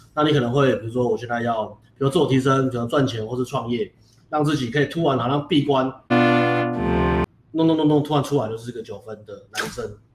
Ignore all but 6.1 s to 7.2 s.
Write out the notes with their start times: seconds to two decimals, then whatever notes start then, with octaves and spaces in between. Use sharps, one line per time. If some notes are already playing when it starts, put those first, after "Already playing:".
Already playing: B2 B3 D4 F4
6.77 D2 C3 F3 A3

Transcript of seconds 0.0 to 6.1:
那你可能会比如说我现在要比如自我提升，比如赚钱或是创业。让自己可以突然好像闭关，